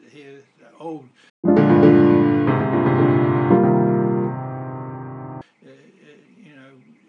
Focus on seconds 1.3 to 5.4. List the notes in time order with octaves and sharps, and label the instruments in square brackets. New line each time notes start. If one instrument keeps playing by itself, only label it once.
[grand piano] F3 G#3 D4 F4
[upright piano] A#2 D3
G2 A#2
A#2 D3
G#2 C3
G#2 C3
G2 A#2
G#2 C3
A#2 D3
[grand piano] G3 A#3 F4
[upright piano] C3 D#3